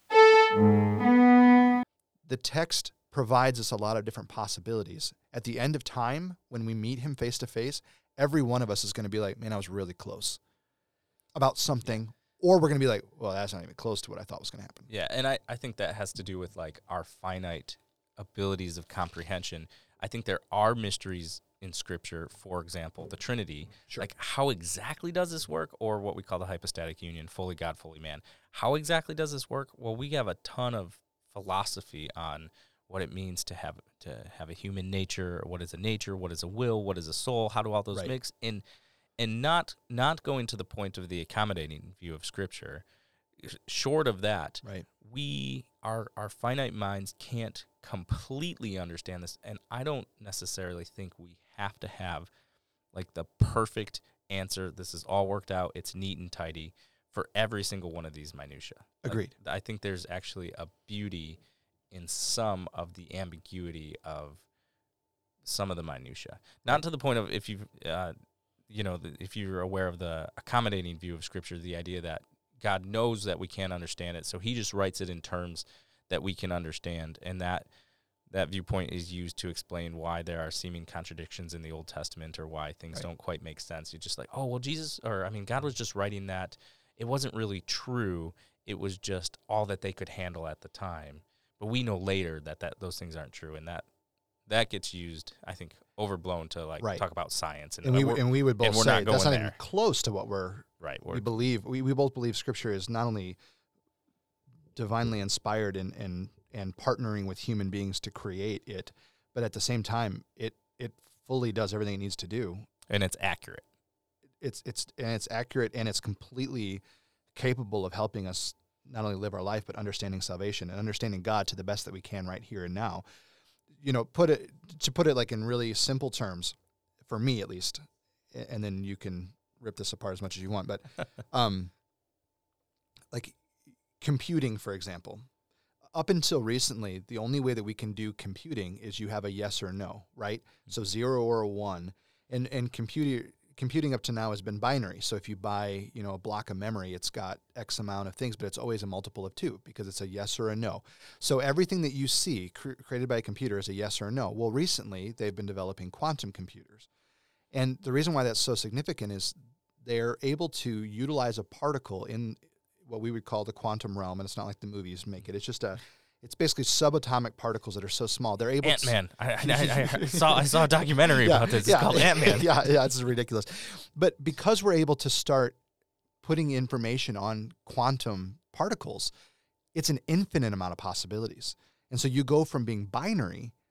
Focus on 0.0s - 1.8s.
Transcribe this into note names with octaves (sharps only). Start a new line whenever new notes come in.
A4
G#2
B3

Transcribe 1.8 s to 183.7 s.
the text provides us a lot of different possibilities. At the end of time, when we meet him face to face, every one of us is going to be like, man, I was really close about something, or we're going to be like, well, that's not even close to what I thought was going to happen. Yeah, and I, I think that has to do with like our finite abilities of comprehension. I think there are mysteries in scripture, for example, the Trinity. Sure. Like how exactly does this work or what we call the hypostatic union, fully God, fully man. How exactly does this work? Well, we have a ton of philosophy on what it means to have to have a human nature, what is a nature, what is a will, what is a soul, how do all those Right. mix and and not not going to the point of the accommodating view of scripture. Short of that, Right. we our our finite minds can't completely understand this and i don't necessarily think we have to have like the perfect answer this is all worked out it's neat and tidy for every single one of these minutia Agreed. i think there's actually a beauty in some of the ambiguity of some of the minutia not to the point of if you uh, you know if you're aware of the accommodating view of scripture the idea that god knows that we can't understand it so he just writes it in terms that we can understand and that that viewpoint is used to explain why there are seeming contradictions in the old testament or why things Right. don't quite make sense. You're just like oh well jesus or i mean god was just writing that. It wasn't really true. It was just all that they could handle at the time. But we know later that, that those things aren't true and that that gets used i think overblown to like Right. talk about science and, And we, and we would both say not that's not even close to what we're right we we're, believe we, we both believe scripture is not only divinely inspired and, and and partnering with human beings to create it but at the same time it it fully does everything it needs to do and it's accurate it's it's and it's accurate and it's completely capable of helping us not only live our life but understanding salvation and understanding God to the best that we can right here and now. You know, put it to put it like in really simple terms, for me at least, and then you can rip this apart as much as you want. But, um, like computing, for example, up until recently, the only way that we can do computing is you have a yes or no, right? So zero or a one, and and computer computing up to now has been binary. So if you buy, you know, a block of memory, it's got X amount of things, but it's always a multiple of two because it's a yes or a no. So everything that you see cr- created by a computer is a yes or a no. Well, recently they've been developing quantum computers, and the reason why that's so significant is they're able to utilize a particle in what we would call the quantum realm, and it's not like the movies make it. It's just a, it's basically subatomic particles that are so small. They're able Ant to Man. I, I, I saw I saw a documentary about this. It's called Ant Man. yeah, yeah, it's ridiculous. But because we're able to start putting information on quantum particles, it's an infinite amount of possibilities. And so you go from being binary